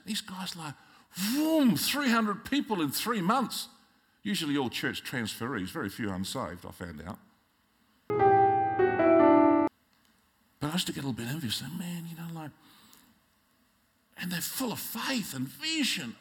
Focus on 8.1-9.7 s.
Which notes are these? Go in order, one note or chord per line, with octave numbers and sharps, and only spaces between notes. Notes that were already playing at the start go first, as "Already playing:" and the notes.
Already playing: B1 A2 E3 G#4
G4
F#4
E4
D4